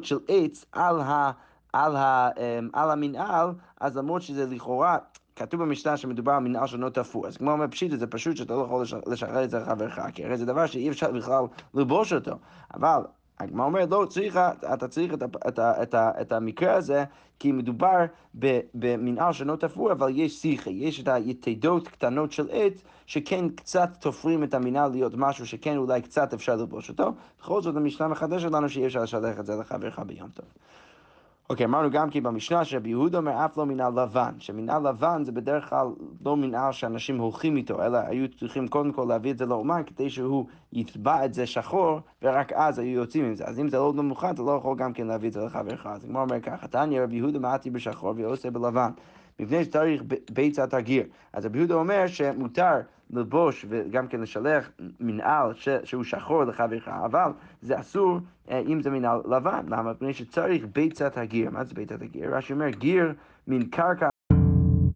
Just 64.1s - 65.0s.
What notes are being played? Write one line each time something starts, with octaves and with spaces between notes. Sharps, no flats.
F1 B1 F2 D3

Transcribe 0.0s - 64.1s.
של עץ על, ה, על, ה, על המנעל, אז למרות שזה לכאורה כתוב במשנה שמדובר על מנהל שאינו תפור. אז כמו אומר פשיטה, זה פשוט שאתה לא יכול לשחרר את זה לחברך, כי הרי זה דבר שאי אפשר בכלל ללבוש אותו. אבל הגמרא אומרת, לא, צריך, אתה צריך את, את, את, את המקרה הזה, כי מדובר במנהל שאינו תפור, אבל יש שיחה, יש את היתדות קטנות של עץ, שכן קצת תופרים את המנהל להיות משהו שכן אולי קצת אפשר ללבוש אותו. בכל זאת, המשנה מחדשת לנו שאי אפשר לשלח את זה לחברך ביום טוב. אוקיי, אמרנו גם כי במשנה שרבי יהודה אומר אף לא מנהל לבן, שמנהל לבן זה בדרך כלל לא מנהל שאנשים הולכים איתו, אלא היו צריכים קודם כל להביא את זה לאומן כדי שהוא יתבע את זה שחור, ורק אז היו יוצאים עם זה. אז אם זה לא מוכן, אתה לא יכול גם כן להביא את זה לחברך. אז כמו אומר ככה, תניא רבי יהודה מעטי בשחור ועושה בלבן. מפני שצריך ביצת הגיר. אז רבי יהודה אומר שמותר ללבוש וגם כן לשלח מנהל ש, שהוא שחור לחברך, אבל זה אסור אה, אם זה מנהל לבן. למה? מפני שצריך ביצת הגיר. מה זה ביצת הגיר? רש"י אומר, גיר מין קרקע